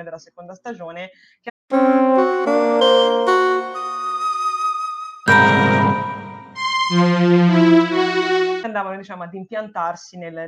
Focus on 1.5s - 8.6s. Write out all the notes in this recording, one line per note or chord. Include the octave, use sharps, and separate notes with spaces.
C4 C#4
F#4
A#3 D4
C5
F#4
D#6
C2 G#2 A#4 A#5 B5 G6
C6
F3
E4
F#4